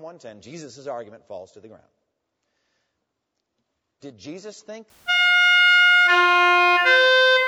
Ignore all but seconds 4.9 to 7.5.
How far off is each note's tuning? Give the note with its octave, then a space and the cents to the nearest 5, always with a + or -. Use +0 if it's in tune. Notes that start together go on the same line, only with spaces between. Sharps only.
F5 +40
F4 +25
C5 -25